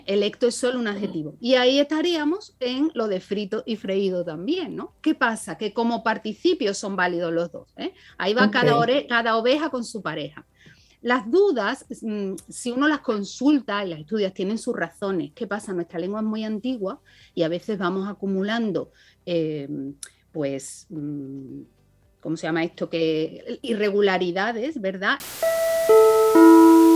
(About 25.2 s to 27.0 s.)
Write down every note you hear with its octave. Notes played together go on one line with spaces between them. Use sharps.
E5
A4
E4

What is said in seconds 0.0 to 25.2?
Electo es solo un adjetivo. Y ahí estaríamos en lo de frito y freído también, ¿no? ¿Qué pasa? Que como participios son válidos los dos. ¿eh? Ahí va cada, cada oveja con su pareja. Las dudas, mm, si uno las consulta y las estudia, tienen sus razones. ¿Qué pasa? Nuestra lengua es muy antigua y a veces vamos acumulando, em, pues, mm, ¿cómo se llama esto? Que irregularidades, ¿verdad?